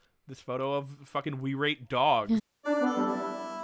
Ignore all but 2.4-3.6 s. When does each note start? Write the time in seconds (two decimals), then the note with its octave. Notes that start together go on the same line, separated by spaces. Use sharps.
2.65 D4 D5
2.81 B3
2.86 A4
2.96 G3
3.06 E4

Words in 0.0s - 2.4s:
this photo of fucking we rate dogs.